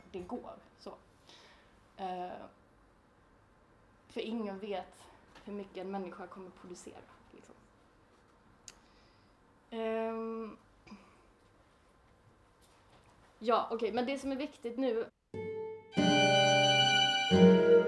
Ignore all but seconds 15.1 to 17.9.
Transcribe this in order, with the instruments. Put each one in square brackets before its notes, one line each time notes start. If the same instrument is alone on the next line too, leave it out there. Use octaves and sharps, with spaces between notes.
[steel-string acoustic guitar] A4
[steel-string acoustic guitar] C3 G#3 D4 [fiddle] G5 F#6
[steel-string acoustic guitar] F#3 G#3 E4 [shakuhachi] A#4